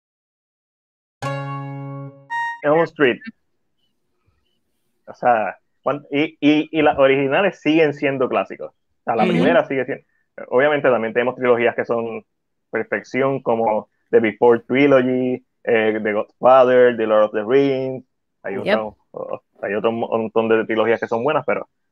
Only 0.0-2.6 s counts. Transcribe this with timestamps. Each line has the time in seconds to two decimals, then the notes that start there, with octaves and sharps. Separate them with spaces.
1.22 C#3 C#5
2.31 A#5